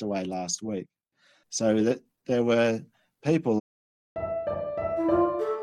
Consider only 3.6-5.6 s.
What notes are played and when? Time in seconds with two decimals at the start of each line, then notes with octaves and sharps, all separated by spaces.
4.16 E5
4.47 D5
4.77 E5
4.97 E4
5.08 F4 D5
5.39 A4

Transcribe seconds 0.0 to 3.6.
away last week. So that there were people